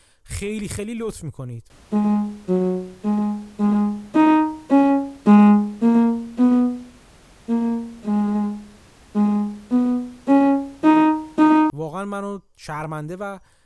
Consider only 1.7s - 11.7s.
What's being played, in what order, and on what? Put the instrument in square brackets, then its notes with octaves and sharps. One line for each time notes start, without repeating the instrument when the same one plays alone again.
[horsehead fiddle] G#3
F#3
G#3
G#3
D#4
C#4
G#3
A#3
B3
A#3
G#3
G#3
B3
C#4
D#4
D#4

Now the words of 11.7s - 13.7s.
واقعا منو شرمنده و